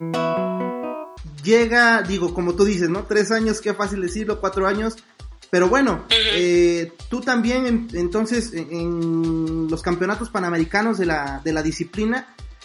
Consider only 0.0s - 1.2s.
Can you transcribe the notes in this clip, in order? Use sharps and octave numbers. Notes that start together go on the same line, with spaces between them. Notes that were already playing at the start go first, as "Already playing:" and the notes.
Already playing: E3
B3 E4 F#4
F#3
B3
D#4